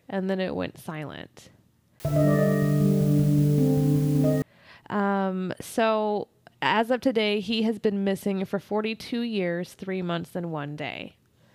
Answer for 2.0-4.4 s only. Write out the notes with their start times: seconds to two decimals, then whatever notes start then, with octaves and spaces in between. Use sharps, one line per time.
2.05 D3 E5
2.16 D#5
2.24 G3 D5
2.39 G3 D#5
2.62 D3
2.81 G3
3.01 D3
3.19 D3
3.38 D3
3.58 C4
3.77 D3
3.96 D3
4.15 C4
4.24 D#5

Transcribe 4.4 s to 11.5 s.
Um, so as of today, he has been missing for 42 years, three months, and one day.